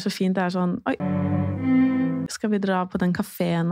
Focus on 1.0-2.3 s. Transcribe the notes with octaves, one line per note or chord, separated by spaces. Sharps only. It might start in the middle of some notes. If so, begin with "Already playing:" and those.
Already playing: G2 D3 F#3
G#2 E3 C4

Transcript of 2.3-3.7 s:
skal vi dra på den kafeen